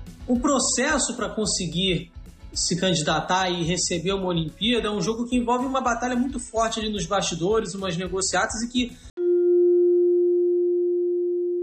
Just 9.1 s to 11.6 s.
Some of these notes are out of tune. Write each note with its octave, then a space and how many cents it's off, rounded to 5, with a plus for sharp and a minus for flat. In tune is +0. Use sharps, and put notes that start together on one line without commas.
F4 +15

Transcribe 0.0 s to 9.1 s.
o processo para conseguir se candidatar e receber uma Olimpíada é um jogo que envolve uma batalha muito forte ali nos bastidores, umas negociatas e que